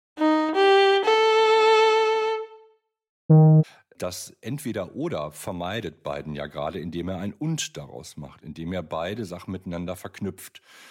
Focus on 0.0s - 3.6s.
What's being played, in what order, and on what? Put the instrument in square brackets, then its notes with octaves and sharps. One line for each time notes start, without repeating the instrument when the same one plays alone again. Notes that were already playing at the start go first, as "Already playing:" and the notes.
[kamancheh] D#4
G4
A4
[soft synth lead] D#3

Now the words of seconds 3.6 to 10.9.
das entweder oder vermeidet Biden ja gerade, indem er ein und daraus macht, indem er beide Sachen miteinander verknüpft.